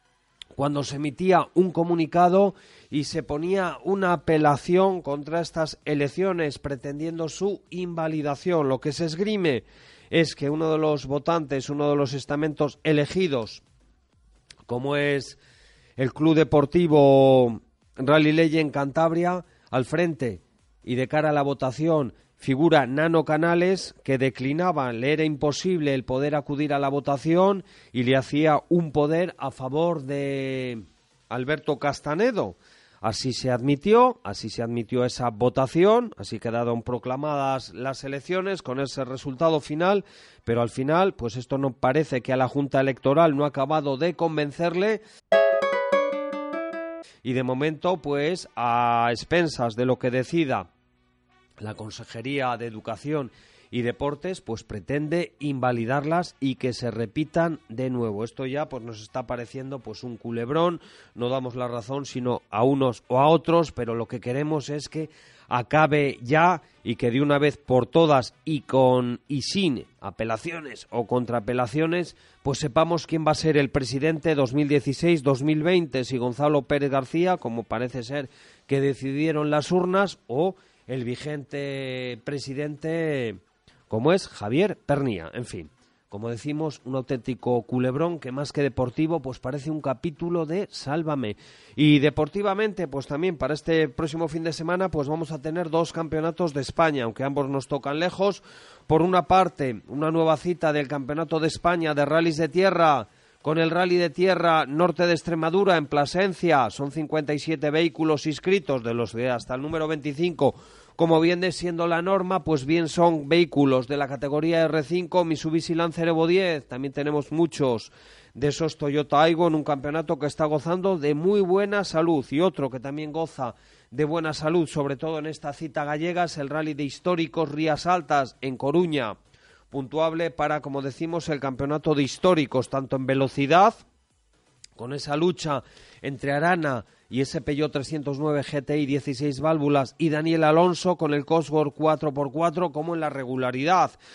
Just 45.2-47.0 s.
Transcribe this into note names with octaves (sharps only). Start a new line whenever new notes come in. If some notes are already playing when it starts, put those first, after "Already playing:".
G#4 C#5 E5
G#4
C#5
B4
D4 C#5
D4
D4
E4
E4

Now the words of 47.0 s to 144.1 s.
y de momento, pues a expensas de lo que decida la Consejería de Educación y Deportes pues pretende invalidarlas y que se repitan de nuevo. Esto ya pues nos está pareciendo pues un culebrón, no damos la razón sino a unos o a otros, pero lo que queremos es que acabe ya y que de una vez por todas y con y sin apelaciones o contraapelaciones, pues sepamos quién va a ser el presidente 2016-2020, si Gonzalo Pérez García, como parece ser que decidieron las urnas, o el vigente presidente como es Javier Pernía. En fin, como decimos, un auténtico culebrón que más que deportivo, pues parece un capítulo de Sálvame. Y deportivamente, pues también para este próximo fin de semana, pues vamos a tener dos campeonatos de España, aunque ambos nos tocan lejos. Por una parte, una nueva cita del Campeonato de España de rallies de tierra con el Rally de Tierra Norte de Extremadura en Plasencia. Son 57 vehículos inscritos, de los de hasta el número 25 como viene siendo la norma, pues bien son vehículos de la categoría R5, Mitsubishi Lancer Evo 10, también tenemos muchos de esos Toyota Aygo en un campeonato que está gozando de muy buena salud. Y otro que también goza de buena salud, sobre todo en esta cita gallega, es el Rally de Históricos Rías Altas en Coruña, puntuable para, como decimos, el campeonato de históricos, tanto en velocidad, con esa lucha entre Arana y ese Peugeot 309 GTI 16 válvulas y Daniel Alonso con el Cosworth 4x4 como en la regularidad